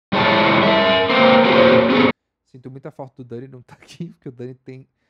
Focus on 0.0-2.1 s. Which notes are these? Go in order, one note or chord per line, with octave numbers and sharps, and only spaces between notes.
G3 G#3 E4 C#5 A5
A#4 E5
A#3 C4
A#3 C4 F#4 G#4 C5 C#5
B3 C#4 G#4 A4